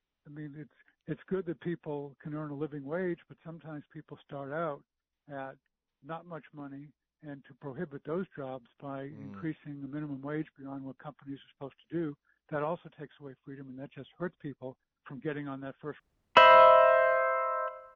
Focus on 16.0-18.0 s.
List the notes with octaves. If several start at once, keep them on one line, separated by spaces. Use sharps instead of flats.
C5 D#5 E5 B5